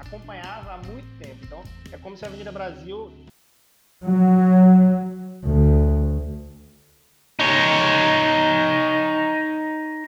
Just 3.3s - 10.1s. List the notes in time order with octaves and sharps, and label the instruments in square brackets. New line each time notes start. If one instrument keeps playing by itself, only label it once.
[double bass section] F#3
[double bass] D2
[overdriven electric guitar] D#4 C#5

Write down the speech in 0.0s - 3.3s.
acompanhava há muito tempo. Então, é como se a Avenida Brasil,